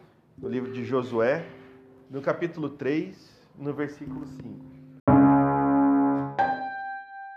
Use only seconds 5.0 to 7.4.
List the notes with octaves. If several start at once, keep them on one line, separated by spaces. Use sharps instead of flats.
C#2
G5